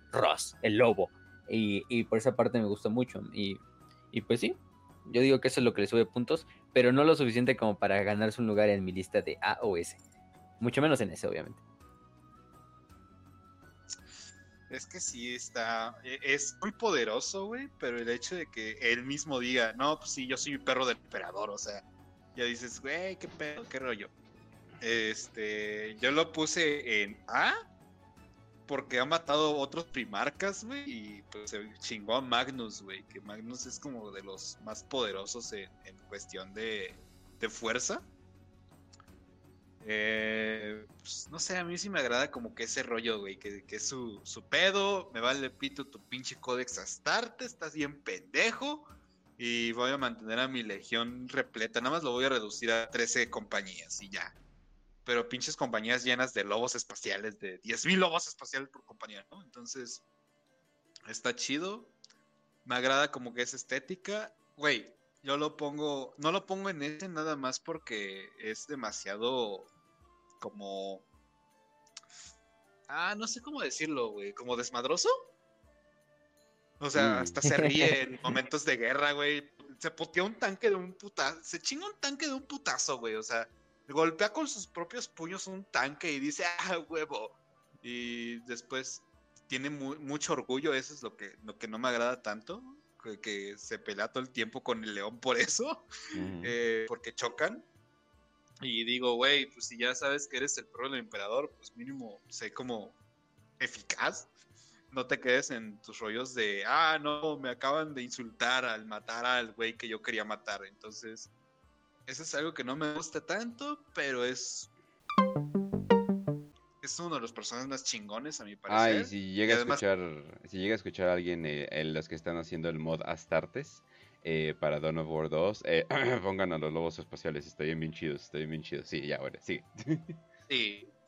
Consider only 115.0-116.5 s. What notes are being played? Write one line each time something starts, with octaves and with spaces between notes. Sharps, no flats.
D6
G3 C5 C6
D3
G3
G1
G3 A#4 A#5
G3
D3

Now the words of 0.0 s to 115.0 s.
Ross, el lobo. Y, y por esa parte me gustó mucho. Y, y pues sí, yo digo que eso es lo que le sube puntos, pero no lo suficiente como para ganarse un lugar en mi lista de A o S. Mucho menos en ese, obviamente. Es que sí está. e, Es muy poderoso, güey. Pero el hecho de que él mismo diga, no, pues sí, yo soy perro del emperador. O sea, ya dices, güey, qué pedo, qué rollo. Este. Yo lo puse en A. Porque ha matado otros primarcas, güey. Y pues se chingó a Magnus, güey. Que Magnus es como de los más poderosos en, en cuestión de, de fuerza. Eh, pues, no sé, a mí sí me agrada como que ese rollo, güey, que, es su, su, pedo, me vale pito tu pinche códex Astarte, estás bien pendejo, y voy a mantener a mi legión repleta, nada más lo voy a reducir a 13 compañías y ya. Pero pinches compañías llenas de lobos espaciales, de 10.000 lobos espaciales por compañía, ¿no? Entonces, está chido, me agrada como que esa estética, güey. Yo lo pongo, no lo pongo en ese nada más porque es demasiado como. Ah, no sé cómo decirlo, güey. ¿Como desmadroso? O sea, hasta se ríe en momentos de guerra, güey. Se putea un tanque de un putazo. Se chinga un tanque de un putazo, güey. O sea, golpea con sus propios puños un tanque y dice, ah, huevo. Y después tiene mu mucho orgullo. Eso es lo que, lo que no me agrada tanto. Que, que se pelea todo el tiempo con el león por eso. Eh, porque chocan. Y digo, güey, pues si ya sabes que eres el perro del emperador, pues mínimo sé como eficaz. No te quedes en tus rollos de, ah, no, me acaban de insultar al matar al güey que yo quería matar. Entonces, eso es algo que no me gusta tanto, pero es,